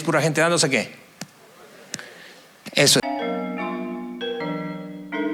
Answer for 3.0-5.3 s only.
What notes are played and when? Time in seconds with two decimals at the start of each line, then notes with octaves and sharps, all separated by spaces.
3.03 C4 D4 C#5 E5 F5 G5
3.19 F#3 B3 A#4
3.57 G3 B3 F4 E5 C6
4.21 A#4 B4 G5
4.40 E3 F#3 D4 D5
5.12 G#3 D4 D#4 A4 A#4 E5